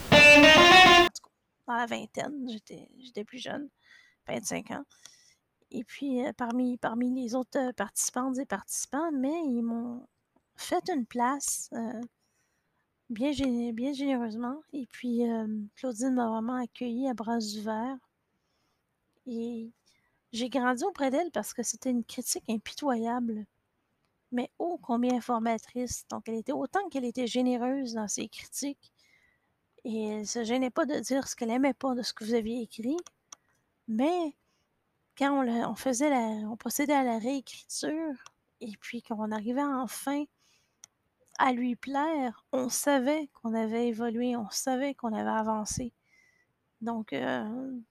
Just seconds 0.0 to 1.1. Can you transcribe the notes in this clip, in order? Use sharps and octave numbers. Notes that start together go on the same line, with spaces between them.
D4
D#4
F4
F#4
F4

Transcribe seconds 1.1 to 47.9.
en tout cas, dans la vingtaine, j'étais plus jeune, 25 ans. Et puis, parmi, parmi les autres participantes et participants, mais ils m'ont fait une place bien, bien généreusement. Et puis, Claudine m'a vraiment accueilli à bras ouverts. Et j'ai grandi auprès d'elle parce que c'était une critique impitoyable, mais ô combien informatrice. Donc, elle était autant qu'elle était généreuse dans ses critiques. Et elle se gênait pas de dire ce qu'elle aimait pas de ce que vous aviez écrit. Mais quand on, on faisait la, on procédait à la réécriture, et puis quand on arrivait enfin à lui plaire, on savait qu'on avait évolué, on savait qu'on avait avancé. Donc, euh,